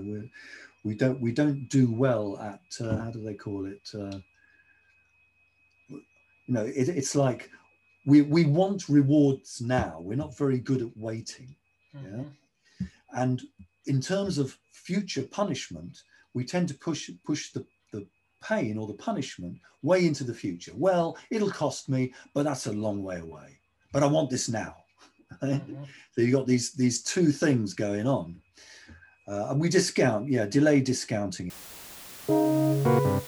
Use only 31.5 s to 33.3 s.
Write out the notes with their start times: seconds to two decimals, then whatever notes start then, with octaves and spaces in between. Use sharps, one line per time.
32.29 C#3 D#4
32.85 A#2 A#3 F#4 B4
33.05 G2 C3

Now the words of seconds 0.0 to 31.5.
we're we don't we don't do well at uh, how do they call it uh, you know it, it's like we we want rewards now. We're not very good at waiting mm-hmm. yeah and in terms of future punishment we tend to push push the pain or the punishment way into the future well it'll cost me but that's a long way away but i want this now mm-hmm. so you got these these two things going on uh, and we discount, yeah, delay discounting